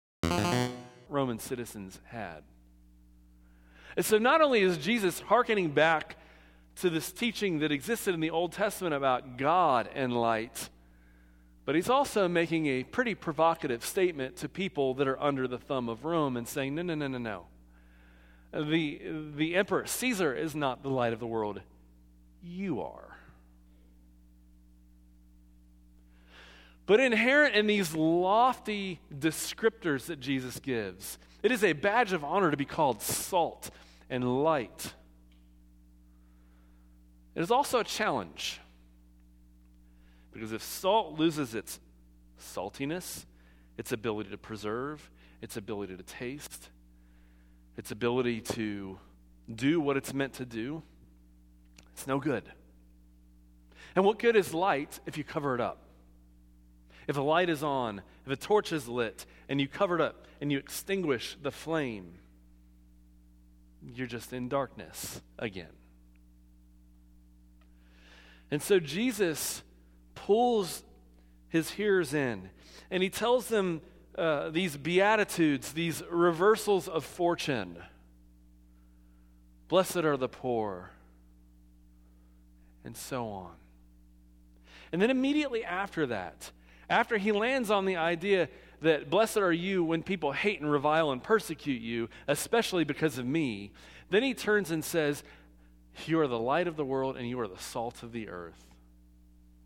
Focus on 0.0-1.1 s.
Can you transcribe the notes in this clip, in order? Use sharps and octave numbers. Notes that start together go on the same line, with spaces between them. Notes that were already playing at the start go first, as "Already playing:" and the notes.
E2
F3
G#2
F3
B2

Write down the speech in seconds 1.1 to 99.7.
Roman citizens had? And so not only is Jesus hearkening back to this teaching that existed in the Old Testament about God and light, but he's also making a pretty provocative statement to people that are under the thumb of Rome and saying, no, no, no, no, no. The, the emperor, Caesar, is not the light of the world. You are. But inherent in these lofty descriptors that Jesus gives, it is a badge of honor to be called salt and light. It is also a challenge. Because if salt loses its saltiness, its ability to preserve, its ability to taste, its ability to do what it's meant to do, it's no good. And what good is light if you cover it up? If a light is on, if a torch is lit, and you cover it up and you extinguish the flame, you're just in darkness again. And so Jesus pulls his hearers in and he tells them uh, these beatitudes, these reversals of fortune. Blessed are the poor, and so on. And then immediately after that, after he lands on the idea that blessed are you when people hate and revile and persecute you, especially because of me, then he turns and says, You are the light of the world and you are the salt of the earth.